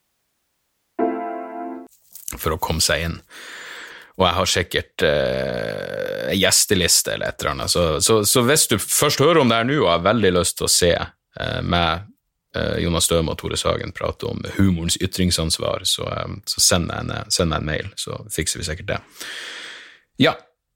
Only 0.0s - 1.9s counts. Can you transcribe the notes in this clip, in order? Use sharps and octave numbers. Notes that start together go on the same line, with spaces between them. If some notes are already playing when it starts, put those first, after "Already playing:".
A3 C4 E4 F4